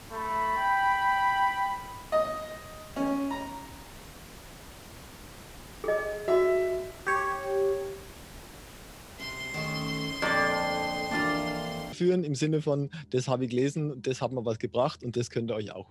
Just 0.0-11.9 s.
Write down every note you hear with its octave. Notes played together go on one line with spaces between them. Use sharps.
A3 B5
G5
D#5
C#4
A#5
G#4 D#5
F#4 E5
G4 C#5
C3 C6
D#3 A3 C#4
F2 A#2 D3 D5
E3 A#3 D4 F4 A#5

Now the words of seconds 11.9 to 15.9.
führen, im Sinne von, das habe ich gelesen, das hat mir was gebracht und das könnte euch auch